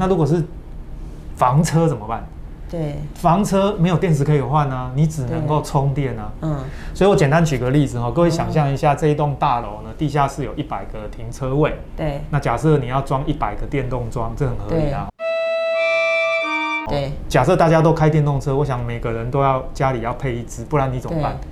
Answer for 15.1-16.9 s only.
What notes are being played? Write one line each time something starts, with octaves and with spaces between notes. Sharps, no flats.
E5
D6
D#4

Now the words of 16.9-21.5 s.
对，假设大家都开电动车，我想每个人都要家里要配一支，不然你怎么办？